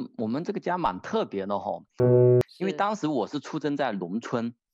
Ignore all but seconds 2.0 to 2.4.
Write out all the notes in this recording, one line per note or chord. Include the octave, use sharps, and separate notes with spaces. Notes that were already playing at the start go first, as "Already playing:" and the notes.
Already playing: B2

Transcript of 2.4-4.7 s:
因为当时我是出生在农村